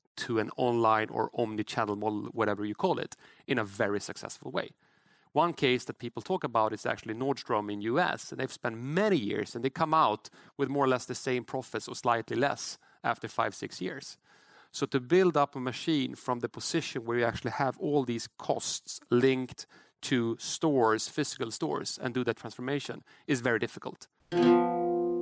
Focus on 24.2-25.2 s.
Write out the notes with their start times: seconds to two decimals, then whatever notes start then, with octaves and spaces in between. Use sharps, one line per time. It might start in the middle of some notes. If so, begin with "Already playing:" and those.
24.32 F3
24.37 B3
24.42 F3